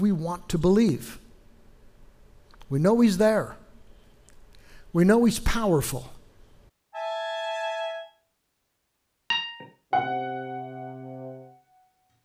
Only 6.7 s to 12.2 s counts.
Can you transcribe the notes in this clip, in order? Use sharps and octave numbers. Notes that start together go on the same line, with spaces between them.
E5 G#5 A5
A#5
C3 F#5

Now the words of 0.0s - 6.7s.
we want to believe. We know He's there. We know He's powerful.